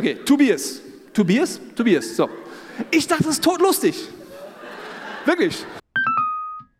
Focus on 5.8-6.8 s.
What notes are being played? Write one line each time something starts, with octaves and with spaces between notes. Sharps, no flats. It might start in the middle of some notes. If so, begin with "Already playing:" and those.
G6
E6
D#6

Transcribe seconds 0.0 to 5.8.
Okay, Tobias. Tobias? Tobias. So. Ich dachte, das ist todlustig. Wirklich.